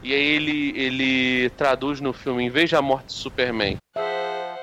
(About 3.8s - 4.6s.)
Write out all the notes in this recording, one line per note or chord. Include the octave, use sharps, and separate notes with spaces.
F3 G#4 C5 E5 F#5